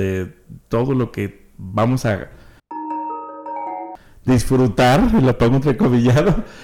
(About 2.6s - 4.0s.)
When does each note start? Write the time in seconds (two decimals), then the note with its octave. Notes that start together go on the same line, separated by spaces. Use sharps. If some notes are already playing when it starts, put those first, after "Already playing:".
2.71 D#4 A#5
2.90 C#5 A#5
3.10 A#4
3.29 C#5
3.46 C#5 A#5
3.56 G#5
3.66 E4 F#5